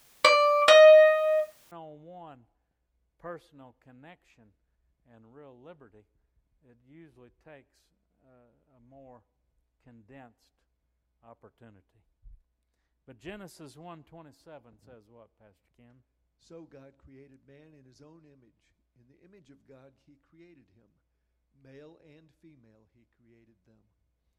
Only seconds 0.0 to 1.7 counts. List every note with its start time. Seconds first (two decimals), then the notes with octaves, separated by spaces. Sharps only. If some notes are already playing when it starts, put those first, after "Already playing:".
0.25 D5
0.68 D#5